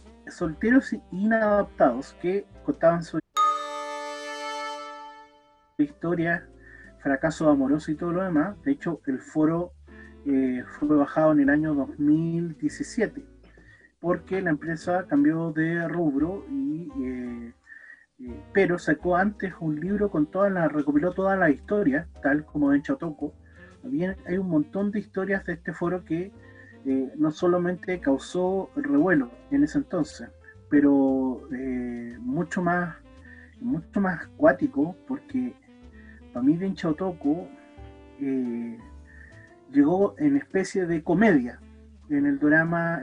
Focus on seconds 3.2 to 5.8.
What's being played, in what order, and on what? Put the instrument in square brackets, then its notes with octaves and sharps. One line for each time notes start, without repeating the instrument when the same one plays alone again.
[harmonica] D4 A4 [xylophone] D#6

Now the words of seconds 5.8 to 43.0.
historia, fracaso amoroso y todo lo demás. De hecho, el foro eh, fue bajado en el año 2017 porque la empresa cambió de rubro y eh, eh, pero sacó antes un libro con todas las, recopiló todas las historias, tal como en Chotoco. También hay un montón de historias de este foro que eh, no solamente causó revuelo en ese entonces, pero eh, mucho más mucho más acuático porque para mí Dencha Otoko eh, llegó en especie de comedia en el drama